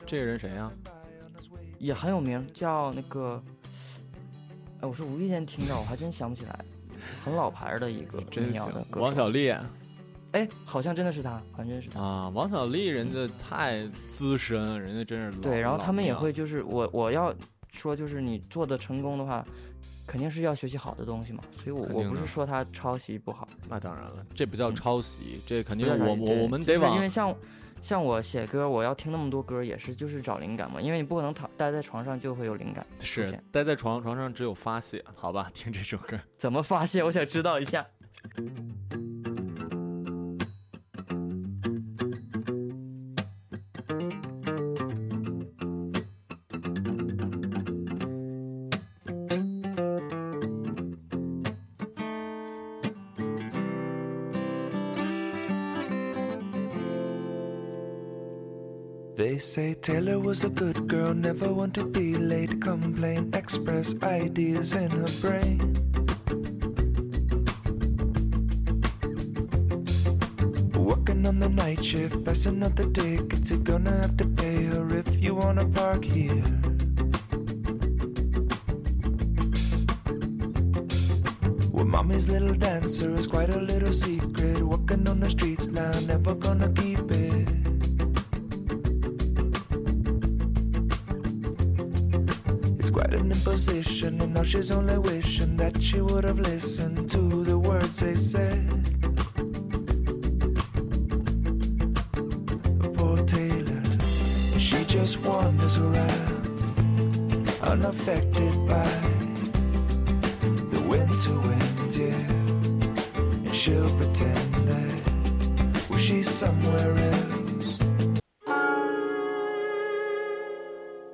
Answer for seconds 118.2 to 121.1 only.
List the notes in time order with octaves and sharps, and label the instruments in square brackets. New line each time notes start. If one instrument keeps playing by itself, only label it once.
[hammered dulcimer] D3 F3 C#4 [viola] G#4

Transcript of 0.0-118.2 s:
这个人谁呀？也很有名，叫那个，哎，我是无意间听到，我还真想不起来，很老牌的一个民谣的歌手，王小利。哎，好像真的是他，好像是他啊！王小利，人家太资深，人家真是老。对，然后他们也会就是我我要说就是你做的成功的话，肯定是要学习好的东西嘛。所以我我不是说他抄袭不好。那当然了，这不叫抄袭，这肯定我我我们得。因为像像我写歌，我要听那么多歌，也是就是找灵感嘛。因为你不可能躺待在床上就会有灵感。是，待在床床上只有发泄，好吧？听这首歌怎么发泄？我想知道一下。They say Taylor was a good girl, never want to be late, complain, express ideas in her brain. Working on the night shift, passing out the tickets, you're gonna have to pay her if you wanna park here. Well, mommy's little dancer is quite a little secret, walking on the streets now, never gonna keep it. and now she's only wishing that she would have listened to the words they said. Poor Taylor, she just wanders around, unaffected by the winter wind, yeah. And she'll pretend that well, she's somewhere else,